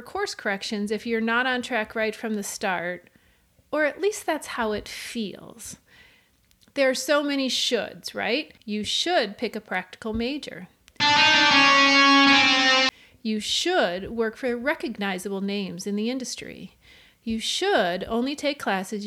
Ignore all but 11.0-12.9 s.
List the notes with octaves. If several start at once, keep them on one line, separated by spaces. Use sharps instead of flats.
D4
D#4
D4
C#4
C#4
C4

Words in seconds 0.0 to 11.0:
course corrections if you're not on track right from the start, or at least that's how it feels. There are so many shoulds, right? You should pick a practical major.